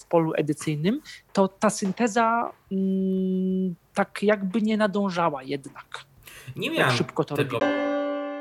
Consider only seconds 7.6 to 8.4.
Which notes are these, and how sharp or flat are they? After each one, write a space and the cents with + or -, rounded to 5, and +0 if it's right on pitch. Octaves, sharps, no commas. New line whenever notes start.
D4 -30 G4 +15 C5 +0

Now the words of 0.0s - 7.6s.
polu edycyjnym, to ta synteza mm, tak jakby nie nadążała jednak. Nie miałem tego robimy.